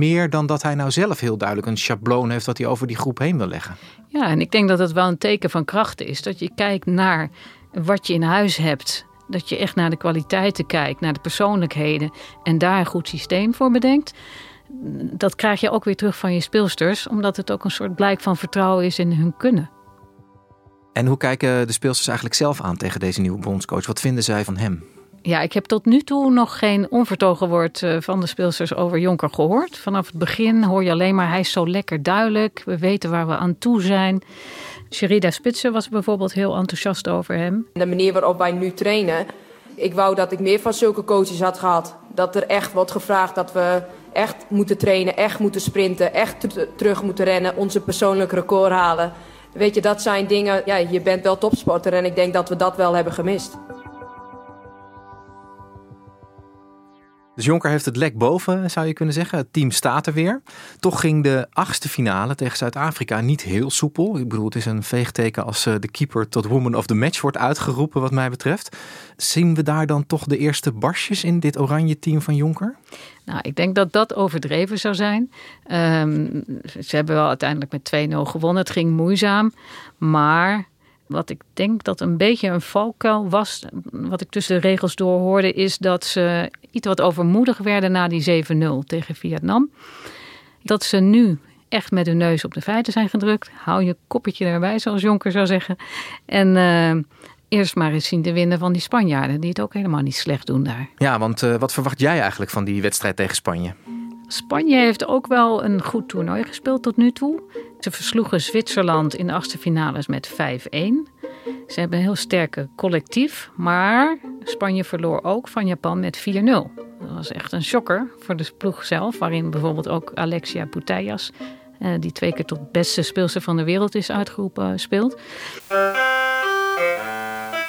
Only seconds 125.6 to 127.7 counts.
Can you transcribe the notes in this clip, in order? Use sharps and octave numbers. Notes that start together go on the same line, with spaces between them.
G3
C4
G4
F3
A2
E4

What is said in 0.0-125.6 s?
Meer dan dat hij nou zelf heel duidelijk een schabloon heeft wat hij over die groep heen wil leggen. Ja, en ik denk dat het wel een teken van kracht is. Dat je kijkt naar wat je in huis hebt. Dat je echt naar de kwaliteiten kijkt, naar de persoonlijkheden. En daar een goed systeem voor bedenkt dat krijg je ook weer terug van je speelsters, omdat het ook een soort blijk van vertrouwen is in hun kunnen. En hoe kijken de speelsters eigenlijk zelf aan tegen deze nieuwe bondscoach? Wat vinden zij van hem? Ja, ik heb tot nu toe nog geen onvertogen woord eh, van de speelsters over Jonker gehoord. Vanaf het begin hoor je alleen maar hij is zo lekker duidelijk. We weten waar we aan toe zijn. Sherida Spitsen was bijvoorbeeld heel enthousiast over hem. De manier waarop wij nu trainen. Ik wou dat ik meer van zulke coaches had gehad. Dat er echt wordt gevraagd dat we echt moeten trainen, echt moeten sprinten, echt terug moeten rennen, onze persoonlijk record halen. Weet je, dat zijn dingen, ja, je bent wel topsporter en ik denk dat we dat wel hebben gemist. Dus Jonker heeft het lek boven, zou je kunnen zeggen. Het team staat er weer. Toch ging de achtste finale tegen Zuid-Afrika niet heel soepel. Ik bedoel, het is een veegteken als eh, de keeper tot woman of the match wordt uitgeroepen, wat mij betreft. Zien we daar dan toch de eerste barsjes in dit oranje team van Jonker? Nou, ik denk dat dat overdreven zou zijn. Um, ze hebben wel uiteindelijk met 2-0 gewonnen. Het ging moeizaam. Maar wat ik denk dat een beetje een valkuil was, wat ik tussen de regels door hoorde, is dat ze iets wat overmoedig werden na die 7-0 tegen Vietnam. Dat ze nu echt met hun neus op de feiten zijn gedrukt. Hou je koppetje erbij, zoals Jonker zou zeggen. En uh, eerst maar eens zien te winnen van die Spanjaarden, die het ook helemaal niet slecht doen daar. Ja, want uh, wat verwacht jij eigenlijk van die wedstrijd tegen Spanje? Spanje heeft ook wel een goed toernooi gespeeld tot nu toe. Ze versloegen Zwitserland in de achtste finales met 5-1. Ze hebben een heel sterke collectief, maar Spanje verloor ook van Japan met 4-0. Dat was echt een shocker voor de ploeg zelf, waarin bijvoorbeeld ook Alexia Putellas, eh, die twee keer tot beste speelster van de wereld is uitgeroepen, speelt.